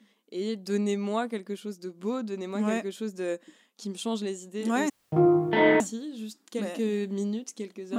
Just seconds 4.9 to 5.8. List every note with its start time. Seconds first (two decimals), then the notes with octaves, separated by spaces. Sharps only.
5.12 D#3 F4
5.53 A3 D#4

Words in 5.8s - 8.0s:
aussi, juste quelques minutes, quelques heures.